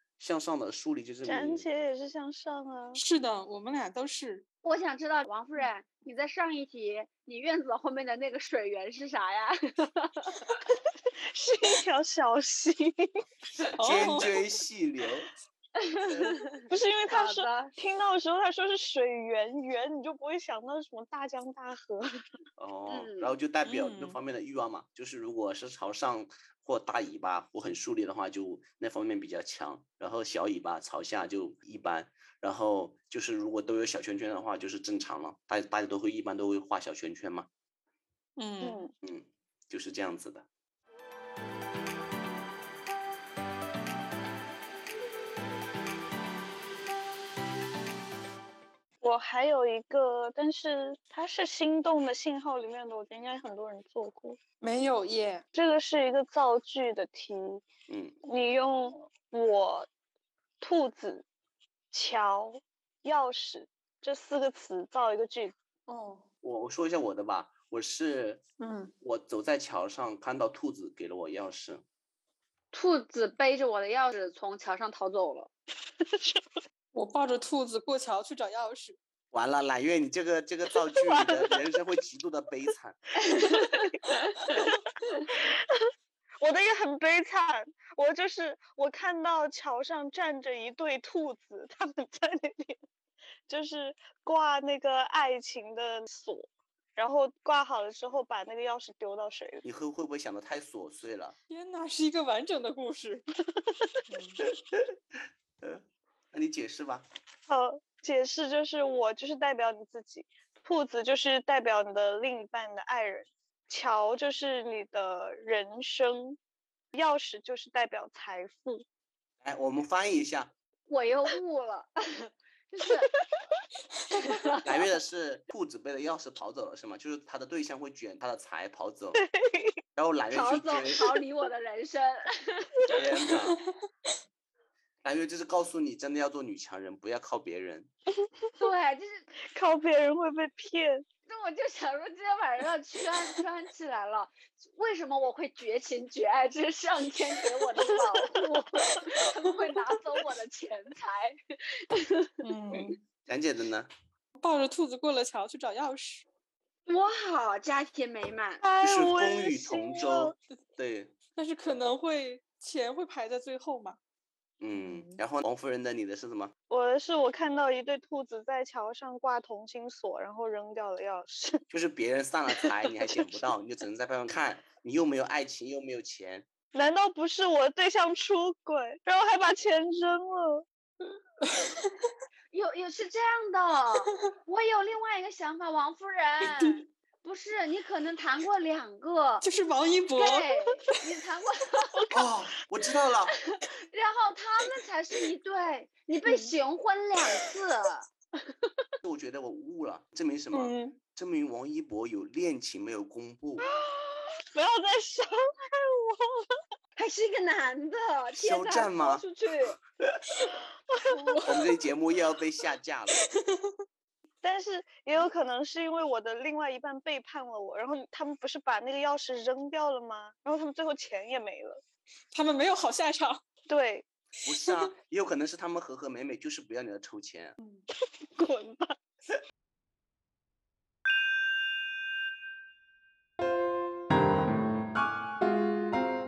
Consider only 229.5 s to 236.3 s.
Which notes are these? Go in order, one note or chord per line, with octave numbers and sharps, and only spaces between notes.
G6 D#7 F7
F4 C5
F1 G2 D#3 C4 A#5 G#6
A2
G#5 C#6 D6 F6 F#6
G#3 F4 F#4
C4 F5 A#5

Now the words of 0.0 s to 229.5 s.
向上的梳理就是展姐也是向上啊，是的，我们俩都是。我想知道王夫人，你在上一题，你院子后面的那个水源是啥呀？是一条小溪，涓涓细流。不是因为他说听到的时候他说是水源源，你就不会想到什么大江大河。哦，然后就代表那方面的欲望嘛，就是如果是朝上或大尾巴或很竖立的话，就那方面比较强；然后小尾巴朝下就一般。然后就是如果都有小圈圈的话，就是正常了。大大家都会一般都会画小圈圈嘛。嗯嗯，就是这样子的。我还有一个，但是它是心动的信号里面的，我觉得应该很多人做过。没有耶，这个是一个造句的题。嗯，你用我、兔子、桥、钥匙这四个词造一个句子。哦，我我说一下我的吧，我是，嗯，我走在桥上看到兔子给了我钥匙，兔子背着我的钥匙从桥上逃走了。我抱着兔子过桥去找钥匙，完了，揽月，你这个这个造句，你的 人生会极度的悲惨。我的也很悲惨，我就是我看到桥上站着一对兔子，他们在那边就是挂那个爱情的锁，然后挂好了之后把那个钥匙丢到水里。你会会不会想的太琐碎了？天哪，是一个完整的故事。嗯。那你解释吧。好，解释就是我就是代表你自己，兔子就是代表你的另一半的爱人，桥就是你的人生，钥匙就是代表财富。来，我们翻译一下。我又悟了，就是。来月的是兔子背着钥匙跑走了，是吗？就是他的对象会卷他的财跑走，然后来 月逃走，逃离我的人生。天哪！蓝月就是告诉你，真的要做女强人，不要靠别人。对，就是靠别人会被骗。那我就想说，今天晚上要圈圈起来了。为什么我会绝情绝爱？这是上天给我的保护，他们会拿走我的钱财。嗯，讲姐的呢？抱着兔子过了桥去找钥匙。多好，家庭美满，就是风雨同舟。对，但是可能会钱会排在最后嘛。嗯，然后王夫人的你的是什么？我的是我看到一对兔子在桥上挂同心锁，然后扔掉了钥匙。就是别人散了财，你还捡不到，你就只能在旁边看，你又没有爱情，又没有钱。难道不是我对象出轨，然后还把钱扔了？有有是这样的，我有另外一个想法，王夫人。不是，你可能谈过两个，就是王一博。对，你谈过。哦，我知道了。然后他们才是一对，你被行婚两次。我觉得我悟了，证明什么？证明王一博有恋情没有公布。不要再伤害我了。还是一个男的，肖战吗？出去。我们这节目又要被下架了。但是也有可能是因为我的另外一半背叛了我，然后他们不是把那个钥匙扔掉了吗？然后他们最后钱也没了，他们没有好下场。对，不是啊，也有可能是他们和和美美就是不要你的臭钱。滚吧！